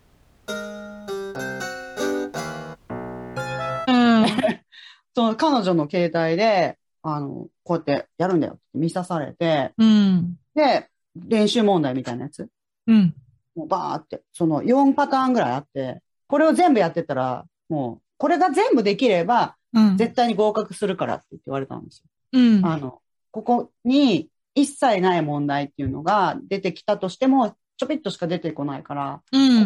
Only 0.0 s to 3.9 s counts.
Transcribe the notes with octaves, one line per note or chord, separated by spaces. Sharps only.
G#3 A#4
G3
C2 C5
C4 F#4
G#3 B3 D4 G4
D#2 E3 F5 B5
B1
C3 C5 G#5 F6 A6
E5